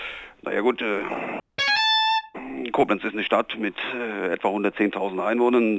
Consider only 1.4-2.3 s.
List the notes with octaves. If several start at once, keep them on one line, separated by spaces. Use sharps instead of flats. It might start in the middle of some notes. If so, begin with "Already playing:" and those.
C#5
G#5
A5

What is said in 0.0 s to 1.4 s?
Naja gut, äh,